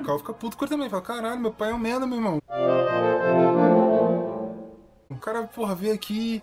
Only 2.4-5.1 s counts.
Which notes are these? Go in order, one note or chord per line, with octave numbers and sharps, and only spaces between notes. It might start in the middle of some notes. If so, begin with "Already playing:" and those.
C3 F3 D5 F5
C5 D#5
A#2 F3 C5 D#5
A4 C5
C3 F3 A4 C5
F4 A4
A2 F3 A#3 D4
A3 C4
G3
A#2 F3 A3
F3
A2 F3 G3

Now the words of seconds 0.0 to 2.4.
o Cal fica puto com ele também. Fala, caralho, meu pai é um merda, meu irmão.